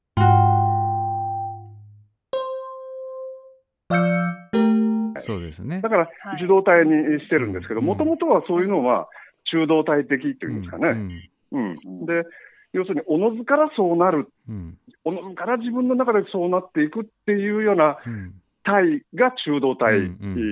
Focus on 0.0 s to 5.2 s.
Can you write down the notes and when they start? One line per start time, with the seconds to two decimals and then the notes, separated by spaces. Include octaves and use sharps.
0.17 G#2 F4 F#4 G5
2.33 C5
3.90 F3 D5 F5 E6 G6 C#7
4.53 A3 G4 A#4